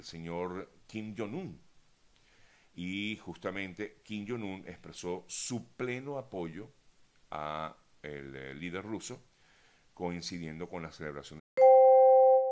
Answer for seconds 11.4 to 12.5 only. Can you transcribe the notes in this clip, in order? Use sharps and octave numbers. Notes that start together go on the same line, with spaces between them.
C5 G5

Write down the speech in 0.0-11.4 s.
señor Kim Jong-un. Y justamente Kim Jong-un expresó su pleno apoyo a el eh, líder ruso, coincidiendo con la celebración